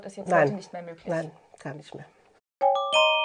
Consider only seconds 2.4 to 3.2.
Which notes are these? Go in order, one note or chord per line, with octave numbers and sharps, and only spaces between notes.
C#5 G5 G#5
D6
D#5 A#5 C6 D#7 G7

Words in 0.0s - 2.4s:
ist jetzt Nein. heute nicht mehr möglich? Nein, gar nicht mehr.